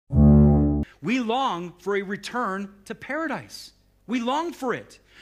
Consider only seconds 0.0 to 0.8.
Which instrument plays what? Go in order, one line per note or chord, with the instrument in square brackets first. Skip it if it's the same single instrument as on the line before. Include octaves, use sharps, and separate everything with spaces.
[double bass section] D2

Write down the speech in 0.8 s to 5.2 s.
We long for a return to paradise. We long for it.